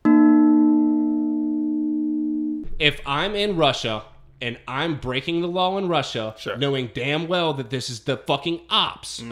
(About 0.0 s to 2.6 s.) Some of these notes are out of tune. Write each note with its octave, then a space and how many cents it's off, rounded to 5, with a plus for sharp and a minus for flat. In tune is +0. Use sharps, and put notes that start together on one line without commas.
A#3 +10 D#4 -35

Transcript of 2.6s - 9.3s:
If I'm in Russia and I'm breaking the law in Russia, Sure. knowing damn well that this is the fucking ops Mm.